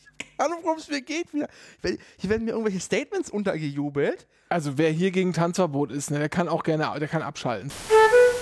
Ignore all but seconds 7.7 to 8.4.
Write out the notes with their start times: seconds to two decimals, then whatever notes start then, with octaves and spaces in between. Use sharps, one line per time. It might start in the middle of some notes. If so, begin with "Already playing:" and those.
7.91 A4
8.12 B4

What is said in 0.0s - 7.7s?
Ahnung, worum es mir geht. Wieder. Hier werden mir irgendwelche Statements untergejubelt. Also wer hier gegen Tanzverbot ist, ne, der kann auch gerne, der kann abschalten.